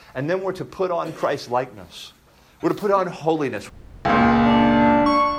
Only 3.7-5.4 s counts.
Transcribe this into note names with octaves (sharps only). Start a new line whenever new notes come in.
C#2 A#2
D4
C#6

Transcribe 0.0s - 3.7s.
and then we're to put on Christ's likeness. We're to put on holiness.